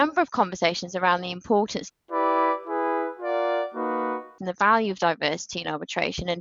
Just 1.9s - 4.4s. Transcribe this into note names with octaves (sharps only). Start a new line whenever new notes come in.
E4 G4 B4 D5
E4 G#4 B4
F4 A#4 D5 F#5
A#3 D#4 F#4 B4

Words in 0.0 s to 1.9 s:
number of conversations around the importance